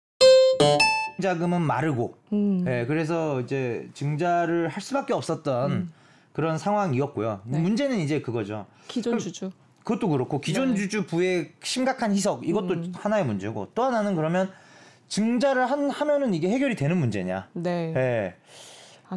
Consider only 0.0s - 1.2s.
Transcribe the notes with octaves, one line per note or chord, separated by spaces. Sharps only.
C5
D3
A5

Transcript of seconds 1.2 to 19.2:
자금은 마르고, 음. 예, 그래서 이제 증자를 할 수밖에 없었던 음. 그런 상황이었고요. 네. 문제는 이제 그거죠. 기존 주주. 그것도 그렇고 기존 네. 주주 부의 심각한 희석 이것도 음. 하나의 문제고 또 하나는 그러면 증자를 한, 하면은 이게 해결이 되는 문제냐? 네. 네. 아,